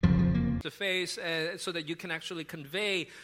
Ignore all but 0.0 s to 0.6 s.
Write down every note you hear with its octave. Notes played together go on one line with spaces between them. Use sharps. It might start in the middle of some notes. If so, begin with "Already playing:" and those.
F1 F2 C#3 F3
F3
A#3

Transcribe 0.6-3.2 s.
to face so that you can actually convey